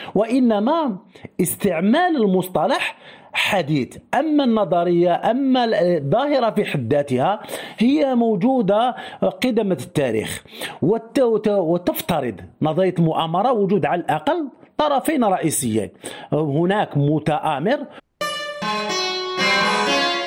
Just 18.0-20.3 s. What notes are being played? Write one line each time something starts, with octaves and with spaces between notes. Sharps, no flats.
D5
G#3
F#4
G3 C4 F#4
G#3 B3
C#4 F4